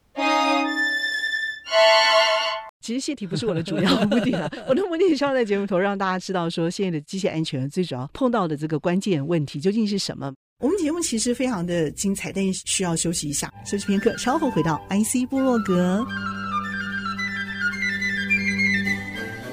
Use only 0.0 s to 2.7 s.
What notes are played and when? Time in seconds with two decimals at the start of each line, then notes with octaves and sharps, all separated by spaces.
0.19 C#4 D#4 F5 D#6
0.66 A6
1.70 E5 A5 C6 C#6 F6 F#6